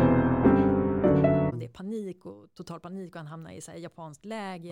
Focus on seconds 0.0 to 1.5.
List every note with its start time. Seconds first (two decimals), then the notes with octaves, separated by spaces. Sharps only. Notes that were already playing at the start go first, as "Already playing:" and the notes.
Already playing: E1 E2 C3 E3 C5
0.43 F#2 D3 G3 C4
1.04 G1 F#2 D3 F#3 D5
1.24 E5